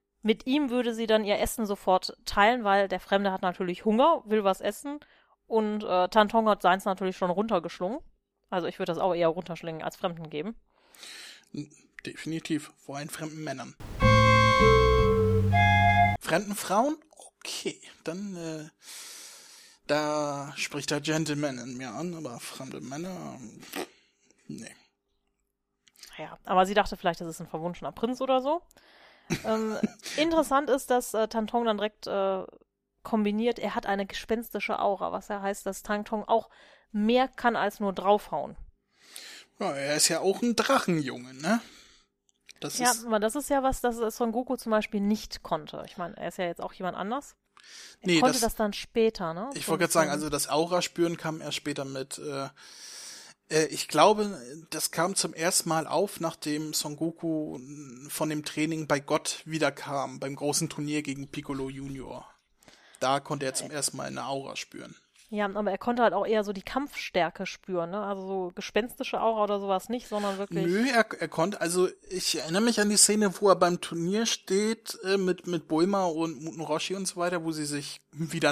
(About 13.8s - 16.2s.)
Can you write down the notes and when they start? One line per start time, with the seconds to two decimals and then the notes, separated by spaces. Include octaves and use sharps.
14.02 C#2 A2 C5 C#6
14.60 B1 A4
14.98 G2
15.53 F5 G#5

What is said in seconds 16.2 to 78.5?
Fremden Frauen? Okay, dann äh, da spricht der Gentleman in mir an, aber fremde Männer, nee. Ja, aber sie dachte vielleicht, das ist ein verwunschener Prinz oder so. ähm, interessant ist, dass äh, Tantong dann direkt äh, kombiniert, er hat eine gespenstische Aura, was ja heißt, dass Tantong auch mehr kann als nur draufhauen. Ja, er ist ja auch ein Drachenjunge, ne? Das ja, ist aber das ist ja was, das Son Goku zum Beispiel nicht konnte. Ich meine, er ist ja jetzt auch jemand anders. Er nee, konnte das, das dann später, ne? Ich wollte gerade sagen, also das Aura-Spüren kam erst später mit. Äh, äh, ich glaube, das kam zum ersten Mal auf, nachdem Son Goku von dem Training bei Gott wiederkam, beim großen Turnier gegen Piccolo Junior. Da konnte er zum ersten Mal eine Aura spüren. Ja, aber er konnte halt auch eher so die Kampfstärke spüren, ne? Also so gespenstische Aura oder sowas nicht, sondern wirklich. Nö, er, er konnte, also ich erinnere mich an die Szene, wo er beim Turnier steht äh, mit, mit Bulma und Muten Roshi und so weiter, wo sie sich wieder